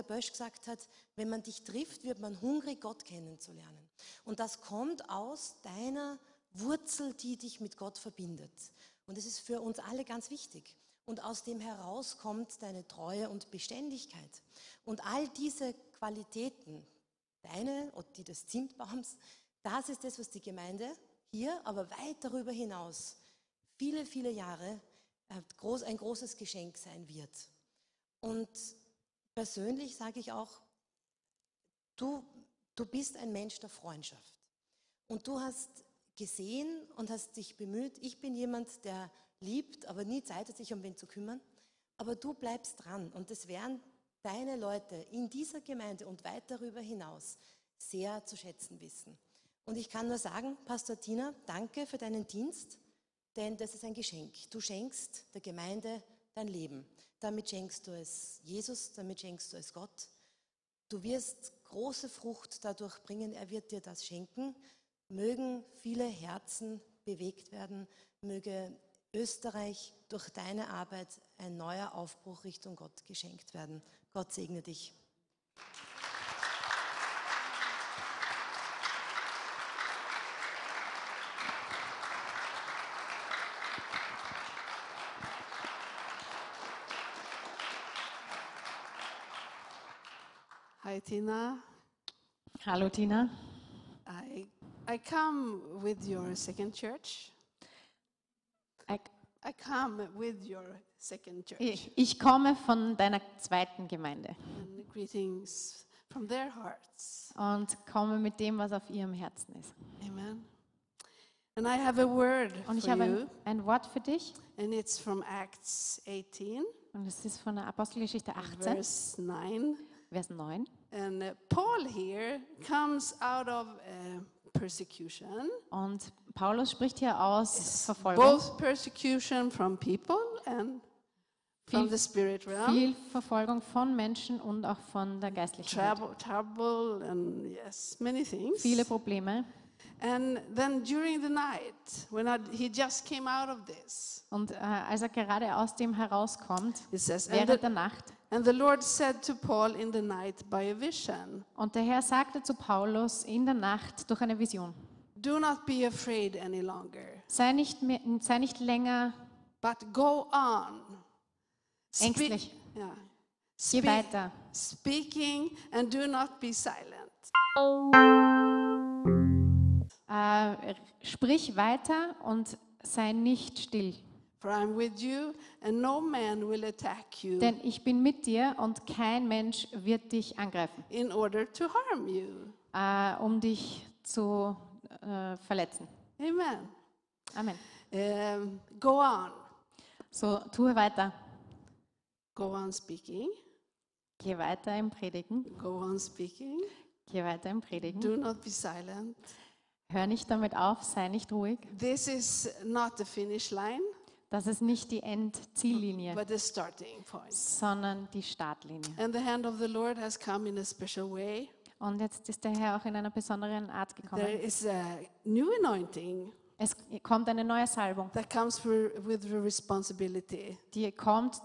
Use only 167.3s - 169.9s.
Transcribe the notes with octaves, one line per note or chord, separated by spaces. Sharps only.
C6 F6
C#4
C4 A4 E6 G6
F2 C3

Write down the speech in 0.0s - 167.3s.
Bösch gesagt hat, wenn man dich trifft, wird man hungrig, Gott kennenzulernen. Und das kommt aus deiner Wurzel, die dich mit Gott verbindet. Und das ist für uns alle ganz wichtig. Und aus dem heraus kommt deine Treue und Beständigkeit. Und all diese Qualitäten, deine und die des Zimtbaums, das ist das, was die Gemeinde hier, aber weit darüber hinaus, viele, viele Jahre äh, ein großes Geschenk sein wird. Und persönlich sage ich auch, du, du bist ein Mensch der Freundschaft. Und du hast gesehen und hast dich bemüht. Ich bin jemand, der liebt, aber nie Zeit hat, sich um wen zu kümmern. Aber du bleibst dran. Und das werden deine Leute in dieser Gemeinde und weit darüber hinaus sehr zu schätzen wissen. Und ich kann nur sagen, Pastor Tina, danke für deinen Dienst, denn das ist ein Geschenk. Du schenkst der Gemeinde dein Leben. Damit schenkst du es Jesus, damit schenkst du es Gott. Du wirst große Frucht dadurch bringen, er wird dir das schenken. Mögen viele Herzen bewegt werden, möge Österreich durch deine Arbeit ein neuer Aufbruch Richtung Gott geschenkt werden. Gott segne dich. Hi, Tina. Hallo Tina. I, I come with your second church. Ich, I come with your second church. ich ich komme von deiner zweiten Gemeinde And greetings from their hearts. und komme mit dem, was auf ihrem Herzen ist. Amen. And I have a word Und ich for habe ein, ein Wort für dich and it's from Acts 18, und es ist von der Apostelgeschichte 18, verse 9. Vers 9. And uh, Paul here comes out of uh, persecution, Und Paulus spricht hier aus Verfolgung, both persecution from people and from Viel- the spirit realm. viel Verfolgung von Menschen und auch von der geistlichen Welt. trouble, trouble, and yes, many things. Viele Probleme. And then during the night, when I, he just came out of this, Und äh, als er gerade aus dem herauskommt, says, and während the, der Nacht, and the Lord said to Paul in the night by a vision, und der Herr sagte zu Paulus in der Nacht durch eine Vision, Do not be afraid any longer, sei nicht, mehr, sei nicht länger but go on. Ängstlich. yeah. Geh weiter. Speaking and do not be silent.